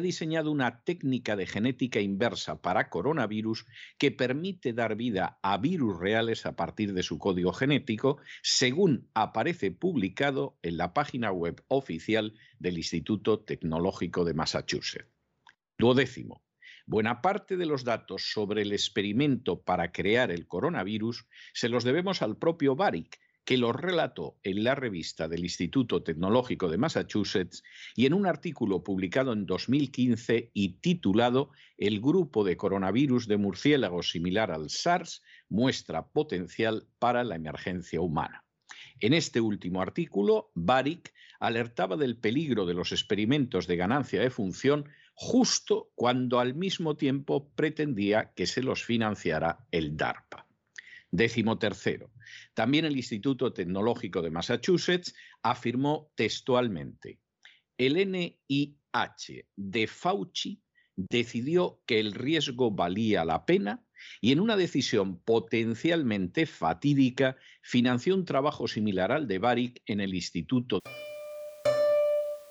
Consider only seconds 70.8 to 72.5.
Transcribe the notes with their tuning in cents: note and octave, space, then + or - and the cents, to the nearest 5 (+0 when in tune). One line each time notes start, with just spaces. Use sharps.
D5 +25
D5 +10